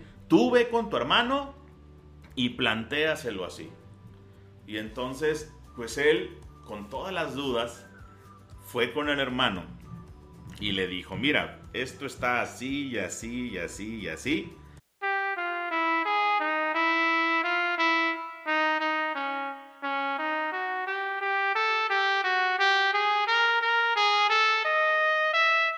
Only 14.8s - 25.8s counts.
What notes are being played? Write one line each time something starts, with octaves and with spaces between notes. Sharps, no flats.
G4
F4
E4
G#4
D#4
E4
F4
E4
D#4
D#4
C#4
C#4
D#4
F#4
G4
G4
A4
G4
F#4
G4
G#4
A#4
A#4
G#4
A4
D#5
E5